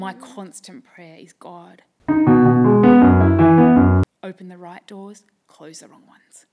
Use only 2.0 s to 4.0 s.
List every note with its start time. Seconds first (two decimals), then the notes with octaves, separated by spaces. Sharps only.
2.08 D#4
2.27 B2
2.45 B2
2.64 G#3
2.83 B3
3.01 F#2
3.20 E4
3.39 E3
3.58 B3
3.76 F#2